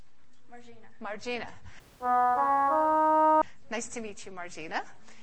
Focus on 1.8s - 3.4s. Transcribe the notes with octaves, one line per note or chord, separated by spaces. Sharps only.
B3
C#4
D#4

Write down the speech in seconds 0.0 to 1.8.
Margina. Margina.